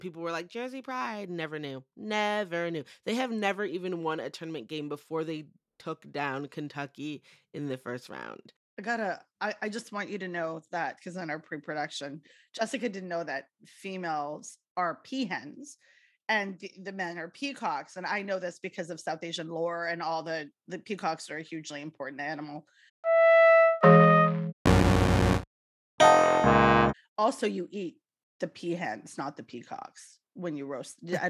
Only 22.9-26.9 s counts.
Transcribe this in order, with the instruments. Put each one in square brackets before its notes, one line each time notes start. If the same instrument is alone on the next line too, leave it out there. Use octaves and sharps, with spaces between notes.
[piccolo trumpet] E5
[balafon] E3 G#3 G#4 [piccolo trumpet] D#5
[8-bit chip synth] A#1 F#2
[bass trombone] F1 [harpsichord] D#4 [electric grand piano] F5 F#5 A5
[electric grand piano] C#2 [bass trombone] A#2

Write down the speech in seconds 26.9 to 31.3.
Also, you eat the peahens, not the peacocks when you roast. I